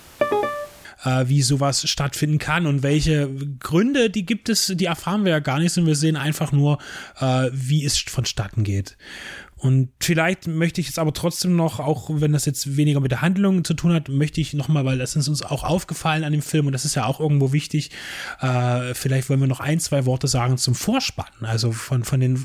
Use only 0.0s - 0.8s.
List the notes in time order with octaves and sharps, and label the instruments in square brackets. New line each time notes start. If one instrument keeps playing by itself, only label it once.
[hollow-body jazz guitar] D5
G#4
D5